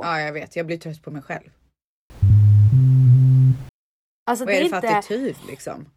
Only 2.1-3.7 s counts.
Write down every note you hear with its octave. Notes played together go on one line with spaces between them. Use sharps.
G2
G#2
C3
B2
C3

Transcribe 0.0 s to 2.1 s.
Ja, jag vet. Jag blir trött på mig själv.